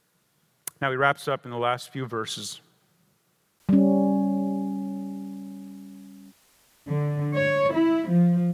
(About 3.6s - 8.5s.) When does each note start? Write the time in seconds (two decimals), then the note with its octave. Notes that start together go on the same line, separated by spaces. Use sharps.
3.69 G3 C#4
6.88 D3
7.35 C#5
7.73 E4
8.09 F3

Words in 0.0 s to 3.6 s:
Now he wraps up in the last few verses.